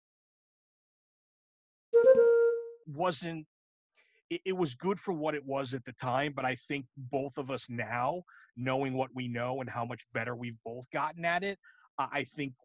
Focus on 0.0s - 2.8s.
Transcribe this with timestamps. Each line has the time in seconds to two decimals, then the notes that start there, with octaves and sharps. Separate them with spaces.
1.94 A#4
2.05 C5
2.16 A#4